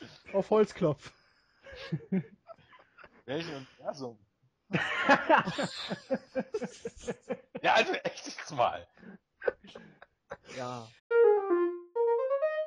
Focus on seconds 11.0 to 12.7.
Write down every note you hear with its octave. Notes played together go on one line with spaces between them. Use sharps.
A#4
G#4
G4
F4
A#4
A#4
C5
C#5
D#5